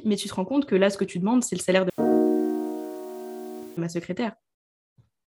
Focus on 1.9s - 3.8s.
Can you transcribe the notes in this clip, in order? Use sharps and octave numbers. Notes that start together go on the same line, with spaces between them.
A#3 D#4 F#4 A#4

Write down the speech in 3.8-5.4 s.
ma secrétaire.